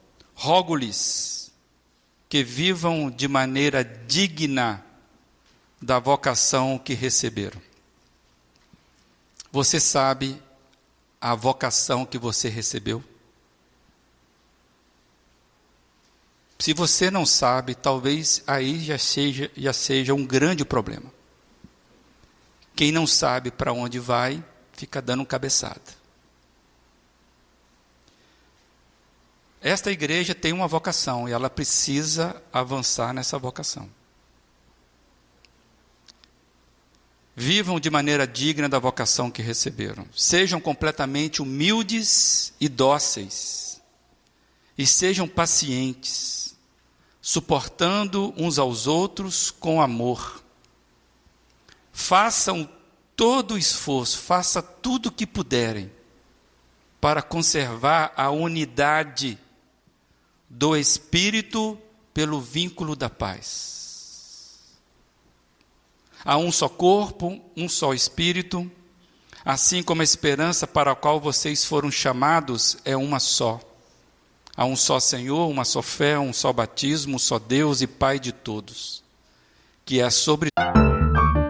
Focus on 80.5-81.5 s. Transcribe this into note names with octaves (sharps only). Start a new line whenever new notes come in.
F2 F5 F#5
F1 C#2 A3 E6
D2 D#3 A#3
C#6 D6 G6
D4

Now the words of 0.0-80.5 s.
rogo-lhes que vivam de maneira digna da vocação que receberam. Você sabe a vocação que você recebeu? Se você não sabe, talvez aí já seja, já seja um grande problema. Quem não sabe para onde vai, fica dando cabeçada. Esta igreja tem uma vocação e ela precisa avançar nessa vocação. Vivam de maneira digna da vocação que receberam. Sejam completamente humildes e dóceis. E sejam pacientes, suportando uns aos outros com amor. Façam todo o esforço, faça tudo o que puderem para conservar a unidade do espírito pelo vínculo da paz. Há um só corpo, um só espírito, assim como a esperança para a qual vocês foram chamados é uma só. Há um só Senhor, uma só fé, um só batismo, um só Deus e Pai de todos, que é sobre